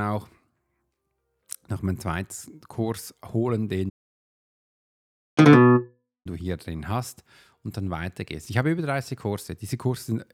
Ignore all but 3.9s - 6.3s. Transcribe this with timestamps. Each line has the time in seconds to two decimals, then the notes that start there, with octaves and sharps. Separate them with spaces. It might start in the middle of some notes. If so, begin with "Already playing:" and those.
5.39 D#3
5.46 D3
5.53 B2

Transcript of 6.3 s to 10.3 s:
du hier drin hast und dann weitergehst. Ich habe über 30 Kurse. Diese Kurse sind